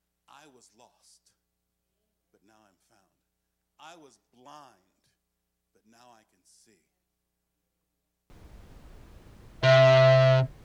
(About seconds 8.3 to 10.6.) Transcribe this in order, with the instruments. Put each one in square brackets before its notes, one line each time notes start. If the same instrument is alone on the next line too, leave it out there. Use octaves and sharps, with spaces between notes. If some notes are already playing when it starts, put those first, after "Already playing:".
[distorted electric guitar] C3 [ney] E5